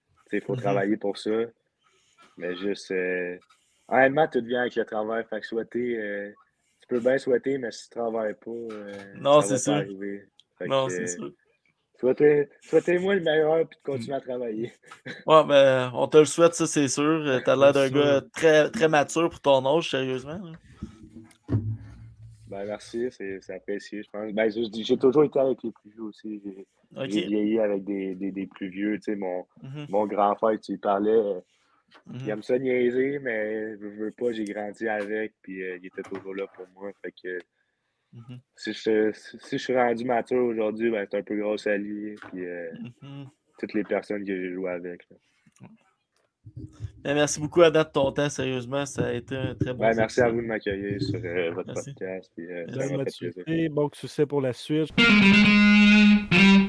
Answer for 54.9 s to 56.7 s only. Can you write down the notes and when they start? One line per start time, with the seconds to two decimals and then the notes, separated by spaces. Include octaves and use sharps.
54.99 A#3
55.09 G#3
55.22 G3
55.33 G#3
55.45 G#3
56.32 F3
56.37 G3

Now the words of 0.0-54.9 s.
il faut Mhm. travailler pour ça. Mais juste, euh, honnêtement, tout vient avec le travail. Fait que souhaiter, euh, tu peux bien souhaiter, mais si tu travailles pas, euh, Non, c'est sûr. arriver. Non, c'est euh, sûr. souhaitez- Souhaitez-moi le meilleur puis de continuer à travailler. Ouais, ben, on te le souhaite, ça, c'est sûr. Euh, T'as l'air d'un gars très, très mature pour ton âge, sérieusement. Ben, merci, c'est apprécié, je pense. Ben, j'ai toujours été avec les plus vieux aussi. J'ai vieilli avec des, des, des plus vieux. Tu sais, mon, Mhm, mon grand frère, tu lui parlais, euh, il mhm. aime ça niaiser, mais je veux pas, j'ai grandi avec, puis euh, il était toujours là pour moi. Fait que Mhm. si je, si je suis rendu mature aujourd'hui, ben, c'est un peu à lui, puis euh, toutes les personnes que j'ai joué avec. là. Ben, merci beaucoup, Adam, de ton temps, sérieusement. Ça a été un très bon Ouais, merci à vous de m'accueillir sur euh, votre Merci. podcast, puis euh, Merci. bon succès pour la suite.